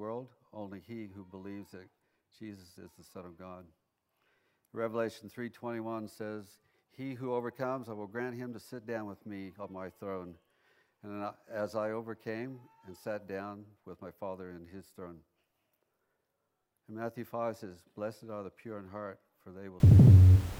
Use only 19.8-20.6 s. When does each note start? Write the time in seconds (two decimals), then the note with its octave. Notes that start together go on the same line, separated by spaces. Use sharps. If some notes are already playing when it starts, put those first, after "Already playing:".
19.83 F2
19.91 F#2
19.99 B2
20.07 F#2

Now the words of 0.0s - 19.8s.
world? Only he who believes that Jesus is the Son of God. Revelation 3:21 says, "He who overcomes, I will grant him to sit down with me on my throne, and as I overcame and sat down with my Father in his throne." And Matthew 5 says, "Blessed are the pure in heart, for they will